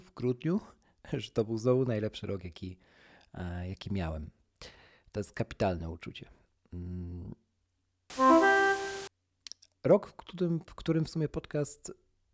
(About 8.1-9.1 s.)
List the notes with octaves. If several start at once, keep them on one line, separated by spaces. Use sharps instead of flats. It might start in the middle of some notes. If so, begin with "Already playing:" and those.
C4
E4
G4